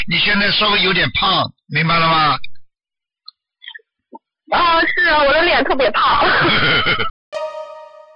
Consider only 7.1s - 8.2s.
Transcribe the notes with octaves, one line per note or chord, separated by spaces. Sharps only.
D5 D#5 A#5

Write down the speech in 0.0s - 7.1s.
你现在稍微有点胖，明白了吗？啊，是啊，我的脸特别胖。